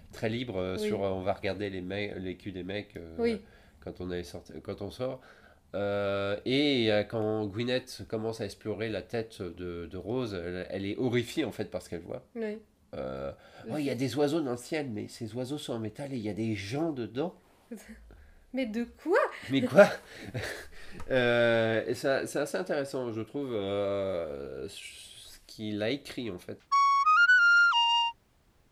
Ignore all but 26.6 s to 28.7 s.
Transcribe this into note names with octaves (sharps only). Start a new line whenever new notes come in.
C#6
D#6
F6
F#6
F6
A#5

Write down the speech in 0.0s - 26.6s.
très libre Oui. sur on va regarder les, mecs, les culs des mecs Oui. quand, on est sorti, quand on sort. Euh, et euh, quand Gwyneth commence à explorer la tête de, de Rose, elle, elle est horrifiée en fait par ce qu'elle voit. Oui. Euh, Oh, il y a des oiseaux dans le ciel, mais ces oiseaux sont en métal et il y a des gens dedans. Mais de quoi? Mais quoi? Euh, et ça- C'est assez intéressant, je trouve, euh, ce qu'il a écrit en fait